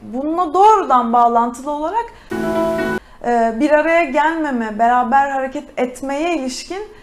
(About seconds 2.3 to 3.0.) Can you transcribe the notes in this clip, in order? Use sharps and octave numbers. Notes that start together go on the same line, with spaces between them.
A2 E3 F#4
E4
E4
A2 E3 F#4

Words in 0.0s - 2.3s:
Bununla doğrudan bağlantılı olarak